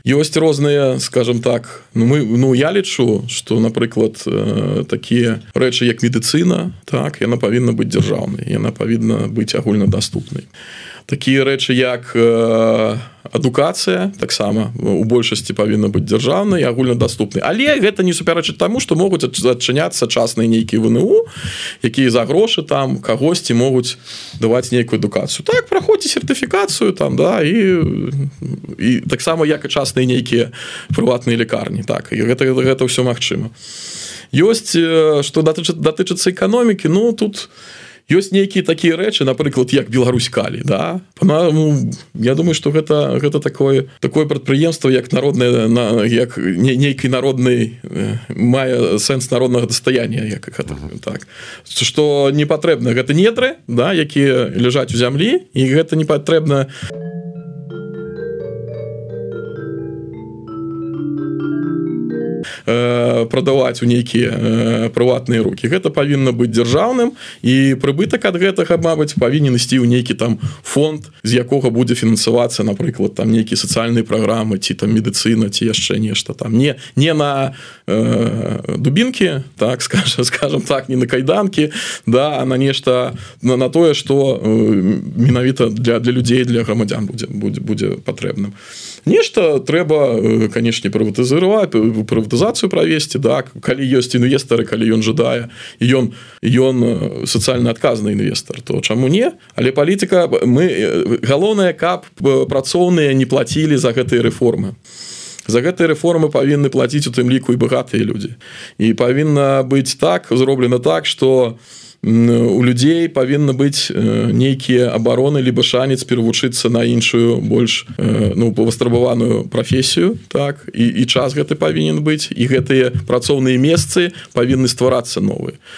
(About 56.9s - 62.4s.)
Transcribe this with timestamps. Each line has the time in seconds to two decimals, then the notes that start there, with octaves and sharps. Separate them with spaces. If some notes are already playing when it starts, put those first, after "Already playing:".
Already playing: E3 A4 C#5
57.01 F3
57.35 C#3
57.70 G3 F4 A4
57.94 F4 A4
58.05 E2
58.16 G4 A#4
58.40 A#2 A4 C#5
58.68 D5
58.74 A#2 A4 C#5
59.09 G3 G4 A#4
59.32 F4 A4
59.44 C#3 F4
59.56 E4 G4
59.78 E2
60.13 A3
60.48 C#3 E4
60.71 E4
60.82 C#3
60.94 D4 F4
61.17 C#3 E4 G4
61.40 D4 F4
61.52 E3
61.63 E4 G4
61.87 A#3
62.10 G4 A#4
62.21 F3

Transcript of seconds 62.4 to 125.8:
э, прадаваць у нейкія э, прыватныя руки гэта павінна быць дзяржаўным і прыбытак ад гэтага Мабыць павінен ісці ў нейкі там фонд з якога будзе фінансавацца напрыклад там нейкі сацыяльныя праграмы ці там медыцына ці яшчэ нешта там. Не не на э, дубінкі так скажем скажем так не на кайданкі да на нешта на, на тое что э, менавіта для для людзей для грамадзян будзе будзе будзе патрэбным нешта трэба э, канешне прыватызаваць прыватызацыю правесці так калі ёсць інвестары калі ён жадае ён ён э, сацыяльна адказны інвестор то чаму не? Але палітыка мы э, галоўнае каб працоўныя не плацілі за гэтыя рэформы. За гэтыя рэформы павінны плаціць у тым ліку і багатыя людзі. І павінна быць так зроблена так что у у людзей павінна быць э, нейкія абароны либо шанец перавучыцца на іншую больш э, ну павастрабаваную прафесію так. І, і час гэты павінен быць і гэтыя працоўныя месцы павінны стварацца новыя.